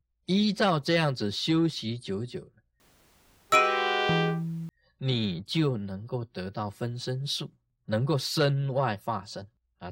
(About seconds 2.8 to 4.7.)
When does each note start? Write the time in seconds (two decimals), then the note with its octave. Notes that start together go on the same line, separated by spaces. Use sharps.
3.52 G#3 F#4 G4 B4 E6 D7 D#7
4.09 E3